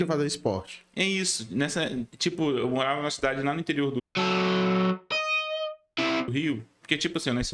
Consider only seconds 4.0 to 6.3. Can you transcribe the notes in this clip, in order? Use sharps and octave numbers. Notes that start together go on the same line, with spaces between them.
F#3 A4
D#5
C4 E4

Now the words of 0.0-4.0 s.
fazer esporte. É isso. Nessa. Tipo, eu morava numa cidade lá no interior do